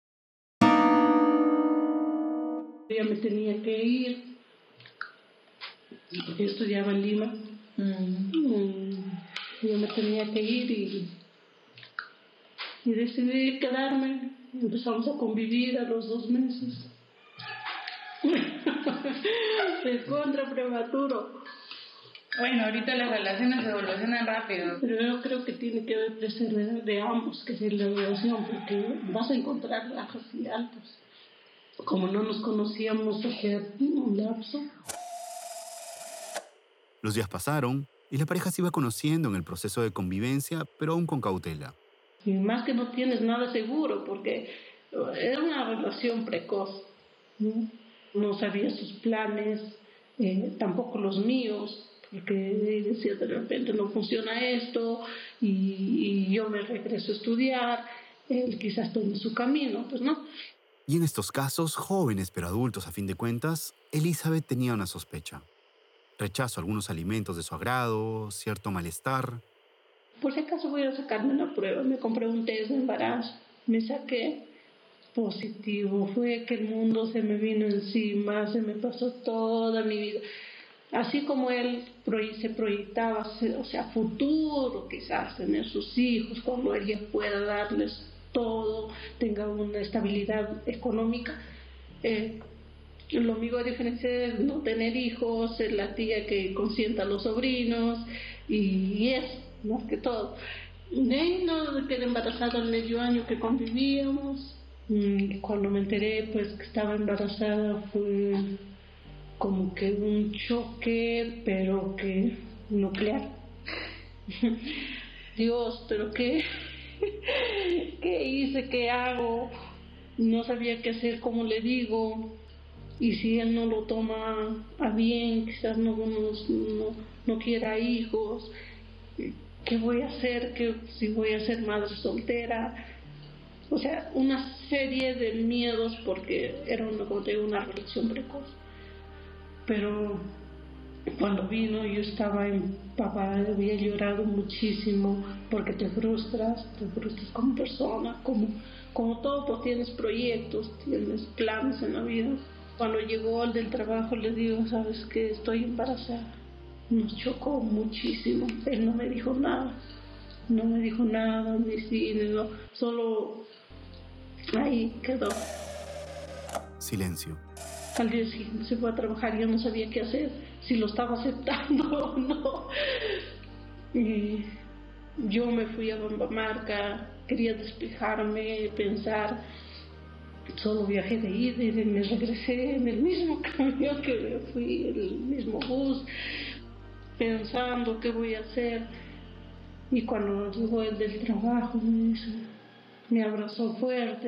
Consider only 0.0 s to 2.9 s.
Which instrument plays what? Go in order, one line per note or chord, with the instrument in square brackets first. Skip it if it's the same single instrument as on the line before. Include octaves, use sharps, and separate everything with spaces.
[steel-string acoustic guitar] A#3 B3 D4 D#4